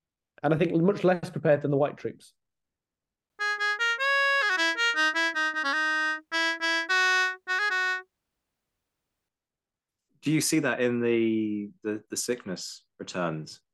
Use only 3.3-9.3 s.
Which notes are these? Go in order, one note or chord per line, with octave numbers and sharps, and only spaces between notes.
G#4
G#4
A#4
C#5
G#4
F#4
E4
A#4
D#4
E4
D#4
D#4
C#4
D#4
E4
E4
F#4
F#4
G#4
F#4